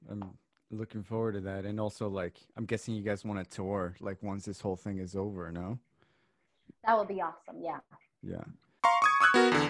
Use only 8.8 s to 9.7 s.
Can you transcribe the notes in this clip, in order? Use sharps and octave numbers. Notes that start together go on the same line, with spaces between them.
F5 A#5 C6 C#6
C#6 D#6 G#6
C#6 D#6 E6 F#6 G#6
B3 F#4 A#4
E2 D3